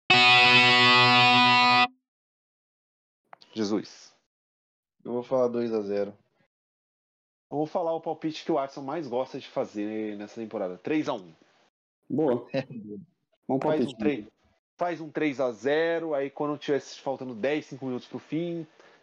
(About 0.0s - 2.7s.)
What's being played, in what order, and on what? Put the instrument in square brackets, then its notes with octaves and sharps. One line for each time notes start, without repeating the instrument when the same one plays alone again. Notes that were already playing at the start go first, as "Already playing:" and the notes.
[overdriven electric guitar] B3 F#4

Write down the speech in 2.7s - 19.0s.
Jesus. Eu vou falar 2 a 0 Eu vou falar o palpite que o Arsenal mais gosta de fazer nessa temporada. 3 a 1 Boa. Bom Faz palpite. um 3, faz um 3 a 0 aí quando tivesse faltando 10, 5 minutos pro fim,